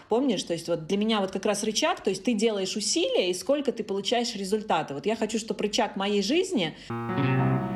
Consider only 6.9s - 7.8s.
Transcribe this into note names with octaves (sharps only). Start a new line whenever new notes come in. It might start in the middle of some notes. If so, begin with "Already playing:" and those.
Already playing: A#2
F#3
C#3
C3
C2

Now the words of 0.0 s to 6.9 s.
помнишь, то есть вот для меня вот как раз рычаг, то есть ты делаешь усилия, и сколько ты получаешь результата. Вот я хочу, чтобы рычаг моей жизни